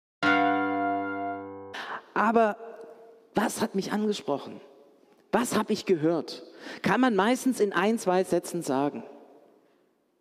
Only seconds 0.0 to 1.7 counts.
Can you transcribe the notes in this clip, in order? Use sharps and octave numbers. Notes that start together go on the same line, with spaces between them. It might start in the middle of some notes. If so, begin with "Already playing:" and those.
G2 F5 F#5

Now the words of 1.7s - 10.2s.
Aber was hat mich angesprochen? Was habe ich gehört? Kann man meistens in ein, zwei Sätzen sagen.